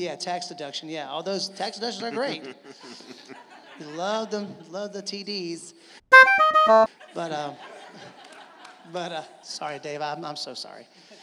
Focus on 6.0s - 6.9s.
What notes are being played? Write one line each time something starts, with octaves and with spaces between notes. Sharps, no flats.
C5
G5
D#5
D#5
A3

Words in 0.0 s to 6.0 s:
Yeah, tax deduction. Yeah, all those tax deductions are great. you love them, love the TDs,